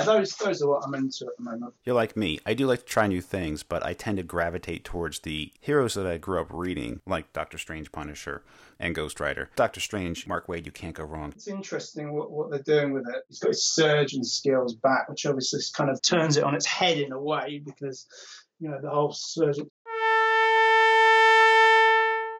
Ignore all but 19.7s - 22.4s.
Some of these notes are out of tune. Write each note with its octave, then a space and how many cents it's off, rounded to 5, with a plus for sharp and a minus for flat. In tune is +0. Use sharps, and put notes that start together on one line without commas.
A4 +25